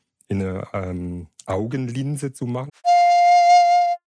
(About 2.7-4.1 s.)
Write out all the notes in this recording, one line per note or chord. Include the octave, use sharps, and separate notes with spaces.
F5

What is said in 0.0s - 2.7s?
in eine ähm, Augenlinse zu machen.